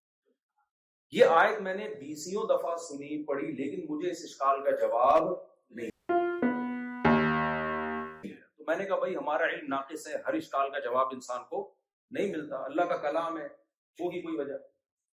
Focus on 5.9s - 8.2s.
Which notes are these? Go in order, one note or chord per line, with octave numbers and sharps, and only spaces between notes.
F4
B3
D#2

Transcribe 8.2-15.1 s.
ملا تو میں نے کہا بھائی ہمارا علم ناقص ہے ہر اشکال کا جواب انسان کو نہیں ملتا اللہ کا کلام ہے چوکی کوئی وجہ